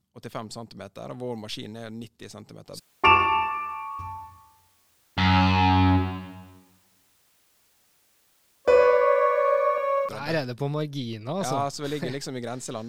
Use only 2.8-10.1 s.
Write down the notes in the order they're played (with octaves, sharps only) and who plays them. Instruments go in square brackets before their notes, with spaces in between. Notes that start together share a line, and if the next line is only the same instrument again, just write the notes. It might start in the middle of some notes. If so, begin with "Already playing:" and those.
[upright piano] A5 C#6 D6 D7 E7 F7
[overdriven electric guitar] F#2
[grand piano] B4 [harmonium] C#5 [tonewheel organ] D5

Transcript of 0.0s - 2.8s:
85 cm. Og vår maskin er 90 cm bredde.